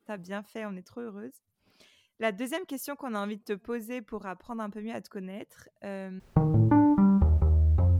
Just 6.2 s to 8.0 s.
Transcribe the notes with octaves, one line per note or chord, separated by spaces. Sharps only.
D#3
A2
D4
G3
D#2
D#2
F2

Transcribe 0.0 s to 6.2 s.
T'as bien fait, on est trop heureuse. La deuxième question qu'on a envie de te poser pour apprendre un peu mieux à te connaître,